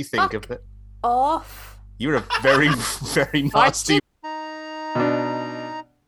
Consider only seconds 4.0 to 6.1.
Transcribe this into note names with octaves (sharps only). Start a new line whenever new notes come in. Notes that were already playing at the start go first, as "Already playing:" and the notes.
D#4 A#5
B2 D4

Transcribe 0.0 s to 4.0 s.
think of it? Off. You're a very, very nasty